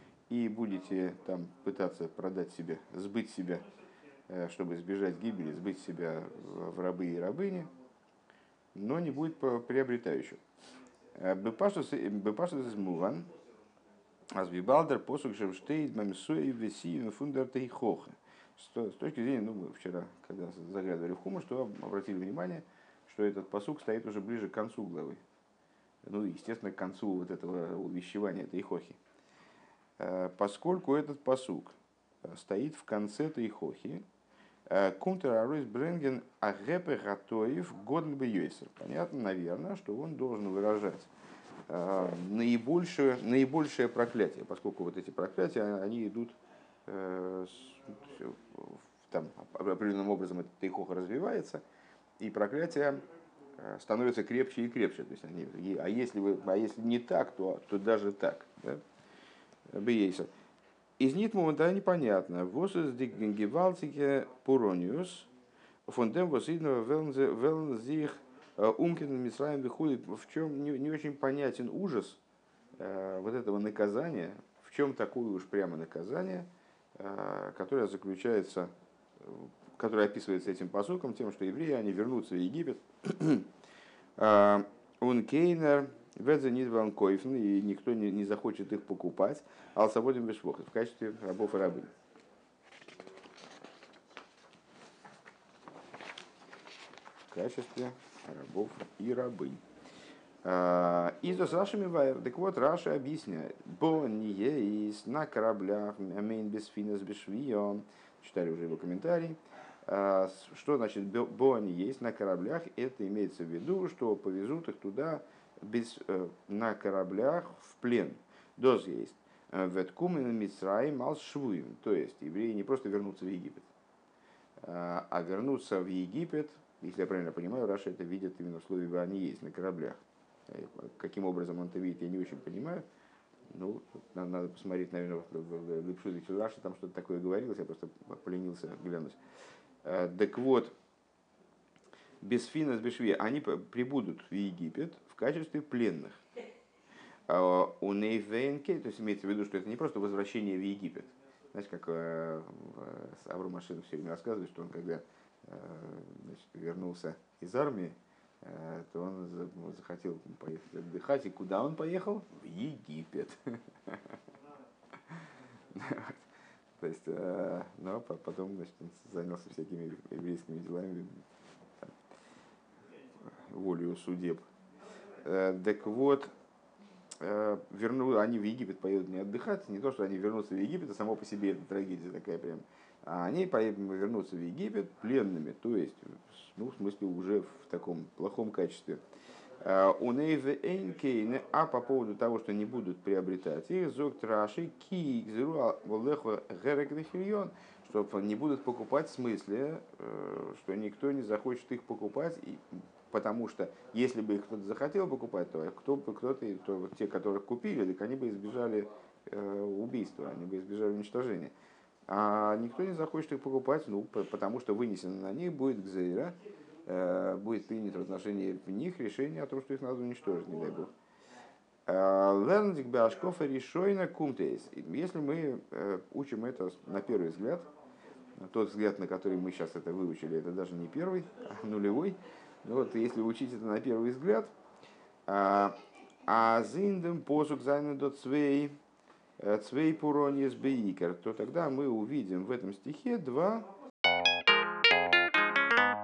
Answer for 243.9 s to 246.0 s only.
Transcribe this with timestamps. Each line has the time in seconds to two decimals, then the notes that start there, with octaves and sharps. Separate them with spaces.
244.04 F2 F#5
244.25 G#5
244.47 F3 G#3 A#4
244.84 A#4
244.91 F2 G#4
245.13 F4
245.34 F3 G#3 D#4
245.56 C#4
245.71 A#3
245.77 G#2 B3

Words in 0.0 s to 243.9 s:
И будете там пытаться продать себе, сбыть себя, э, чтобы избежать гибели, сбыть себя в рабы и рабыни, но не будет приобретающего. Бепаштус из Муван, Азбибалдер посук Шемштейт Мамсуи Веси Фундер Тейхоха. С точки зрения, ну, мы вчера, когда заглядывали в Хуму, что обратили внимание, что этот посук стоит уже ближе к концу главы. Ну, естественно, к концу вот этого увещевания Тейхохи. Поскольку этот посук стоит в конце Тейхохи, Кунтер Аройс Бренген Агепе Гатоев Йойсер. Понятно, наверное, что он должен выражать э, наибольшее, наибольшее проклятие, поскольку вот эти проклятия, они идут э, там, определенным образом этот тейхоха развивается, и проклятие э, становится крепче и крепче. То есть они, а, если вы, а если не так, то, то даже так. Да? Бейсер. Из них момента непонятно. Вот из Гевалтике Пурониус, фондем восидного велнзих э, умкен мисраем выходит, в чем не, не очень понятен ужас э, вот этого наказания, в чем такое уж прямо наказание, э, которое заключается, которое описывается этим посоком, тем, что евреи, они вернутся в Египет. Ункейнер, Ведзе Нидван Койфн, и никто не, не захочет их покупать, а свободен Бешвохот в качестве рабов и рабынь. В качестве рабов и рабынь. А, и за Рашами Вайер. Так вот, Раша объясняет. Бо не есть на кораблях, мейн без финес бешвио. Читали уже его комментарий. А, что значит бо не есть на кораблях? Это имеется в виду, что повезут их туда без, э, на кораблях в плен. Доз есть. Э, Веткумен Мицраим мал швуем. То есть евреи не просто вернутся в Египет, э, а вернуться в Египет, если я правильно понимаю, Раша это видит именно в слове «они есть» на кораблях. Каким образом он это видит, я не очень понимаю. Ну, надо, посмотреть, наверное, в Липшу Раша, там что-то такое говорилось, я просто поленился глянуть. Так вот, без фина с бешви, они прибудут в Египет в качестве пленных. А, у Нейвенке, то есть имеется в виду, что это не просто возвращение в Египет. Знаете, как э, Авру Машин все время рассказывает, что он когда э, значит, вернулся из армии, э, то он захотел поехать отдыхать. И куда он поехал? В Египет. То есть, ну, а потом значит, он занялся всякими еврейскими делами, волею судеб. Э, так вот, э, верну, они в Египет поедут не отдыхать, не то, что они вернутся в Египет, а само по себе это трагедия такая прям. А они вернутся в Египет пленными, то есть, ну, в смысле, уже в таком плохом качестве. Э, у Нейве а по поводу того, что не будут приобретать их, зок траши ки волехо что не будут покупать в смысле, что никто не захочет их покупать, Потому что если бы их кто-то захотел покупать, то кто, кто-то, то вот те, которых купили, так они бы избежали э, убийства, они бы избежали уничтожения. А никто не захочет их покупать, ну, потому что вынесено на них будет гзейра, э, будет принято в отношении в них решение о том, что их надо уничтожить, не дай бог. Э, Лерндик Башков Решойна Кумтейс. Если мы э, учим это на первый взгляд, тот взгляд, на который мы сейчас это выучили, это даже не первый, а нулевой, ну вот, если учить это на первый взгляд, а, зиндем посук зайнен цвей, э, цвей пуронис бейкер, то тогда мы увидим в этом стихе два